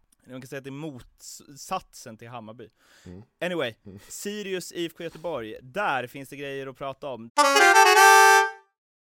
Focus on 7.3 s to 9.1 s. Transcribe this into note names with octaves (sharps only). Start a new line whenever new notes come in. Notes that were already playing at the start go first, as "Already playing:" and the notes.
D4
C#4
G#4
F4 G4
G4 A4
F#4 G#4
G4 A4